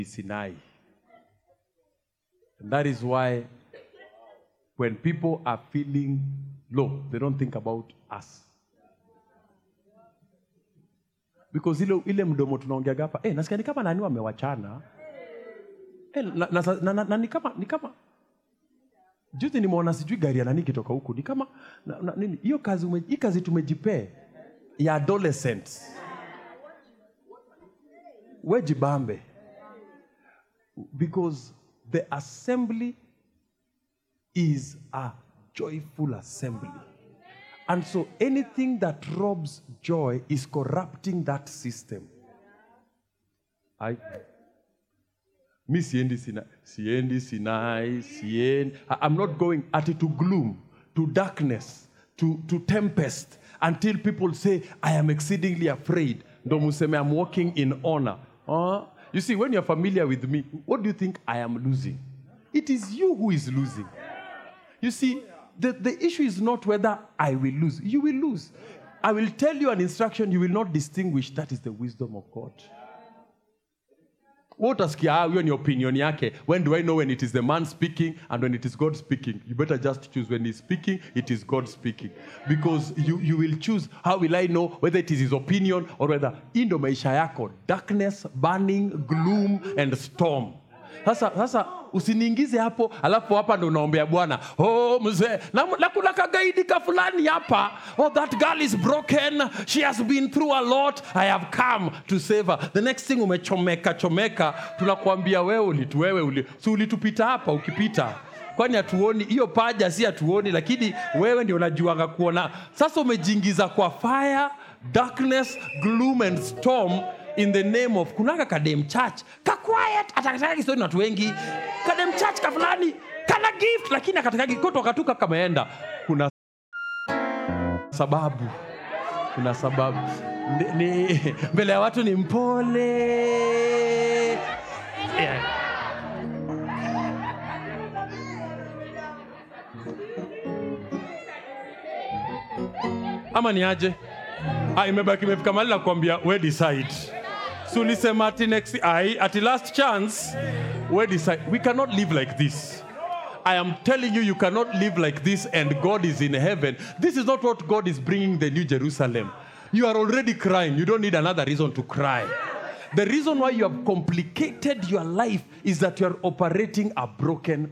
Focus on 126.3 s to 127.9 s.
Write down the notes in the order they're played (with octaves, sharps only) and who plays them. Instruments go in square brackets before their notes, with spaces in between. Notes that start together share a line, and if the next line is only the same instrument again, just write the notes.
[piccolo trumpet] F6
[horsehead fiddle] A#3 C4 [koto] C#4 E4 [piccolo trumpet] A#4
[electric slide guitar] F2 [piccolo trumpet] B4